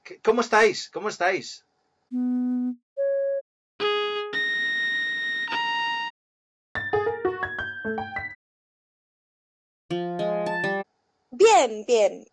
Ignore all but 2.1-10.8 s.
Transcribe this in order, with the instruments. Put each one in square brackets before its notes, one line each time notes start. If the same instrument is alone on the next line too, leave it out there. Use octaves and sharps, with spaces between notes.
[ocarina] B3
C#5
[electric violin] G#4
A#6
A#5
[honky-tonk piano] A6
G#4
A#4
F#4
G#6
G6
A3
G5
B6
[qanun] F3
G#3
A5
G3